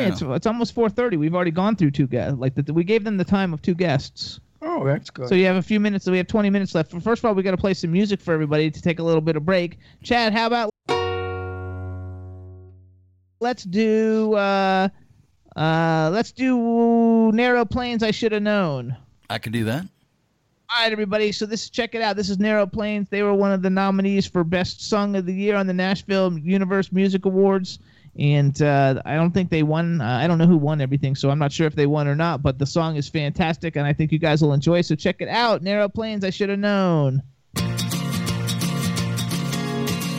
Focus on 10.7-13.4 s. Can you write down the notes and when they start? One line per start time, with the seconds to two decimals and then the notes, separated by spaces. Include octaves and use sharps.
10.89 F#2 F#4 A#4